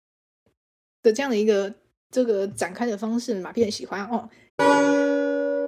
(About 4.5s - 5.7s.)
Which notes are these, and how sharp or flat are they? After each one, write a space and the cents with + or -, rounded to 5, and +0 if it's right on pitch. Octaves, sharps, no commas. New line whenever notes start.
C#4 +40 B4 -35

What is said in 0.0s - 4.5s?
的这样的一个 这个展开的方式，马 P 很喜欢哦，